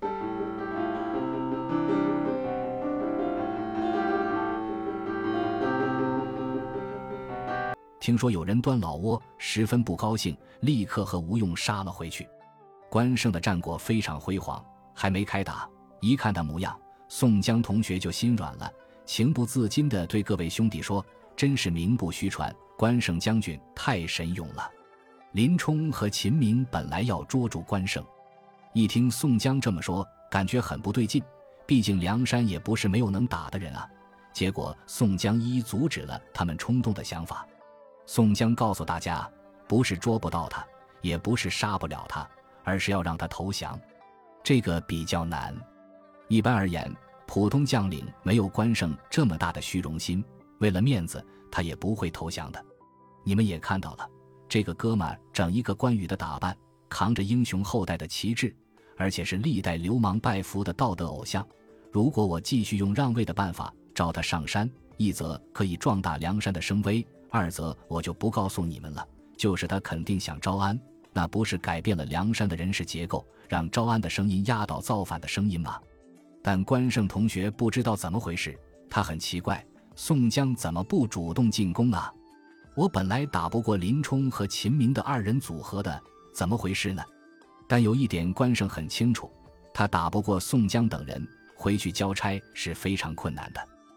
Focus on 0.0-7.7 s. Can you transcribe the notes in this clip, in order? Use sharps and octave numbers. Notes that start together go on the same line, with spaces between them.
G3 A4
A2
G3
G3 G4
E4
A2 F4
G3 E4
C3
C3
C3
E3 D4
G3 D4
G3
G3 C4
B2
B2
B2 D4
G3 E4
G3 F4
A2
A2
A2
F4
G3 G4
G4
G3
G4
A2
A4
A2
G3
G3
A2 G4
A2
F4
A2
C3 G4
C3
C3
C3
C3
C3
G3
G3
G3
B2
B2 G4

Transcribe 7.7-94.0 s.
听说有人端老窝，十分不高兴，立刻和吴用杀了回去。关胜的战果非常辉煌，还没开打，一看他模样。宋江同学就心软了，情不自禁地对各位兄弟说：“真是名不虚传，关胜将军太神勇了。”林冲和秦明本来要捉住关胜，一听宋江这么说，感觉很不对劲。毕竟梁山也不是没有能打的人啊。结果宋江一一阻止了他们冲动的想法。宋江告诉大家，不是捉不到他，也不是杀不了他，而是要让他投降。这个比较难。一般而言，普通将领没有关胜这么大的虚荣心，为了面子，他也不会投降的。你们也看到了，这个哥们整一个关羽的打扮，扛着英雄后代的旗帜，而且是历代流氓拜服的道德偶像。如果我继续用让位的办法招他上山，一则可以壮大梁山的声威，二则我就不告诉你们了，就是他肯定想招安。那不是改变了梁山的人事结构，让招安的声音压倒造反的声音吗？但关胜同学不知道怎么回事，他很奇怪，宋江怎么不主动进攻啊？我本来打不过林冲和秦明的二人组合的，怎么回事呢？但有一点关胜很清楚，他打不过宋江等人，回去交差是非常困难的。